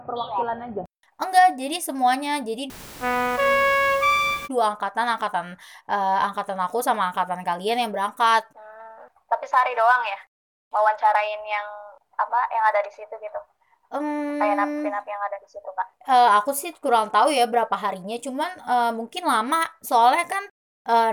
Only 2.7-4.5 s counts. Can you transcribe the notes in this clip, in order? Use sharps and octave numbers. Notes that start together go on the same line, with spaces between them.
B3
C#5
D6